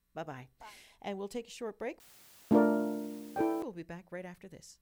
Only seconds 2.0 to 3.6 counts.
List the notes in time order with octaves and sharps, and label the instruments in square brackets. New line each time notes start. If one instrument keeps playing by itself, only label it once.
[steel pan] A3 D4 F4 A#4 D5
E4 A4 D5 G5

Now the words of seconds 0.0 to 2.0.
Bye bye. And we'll take a short break.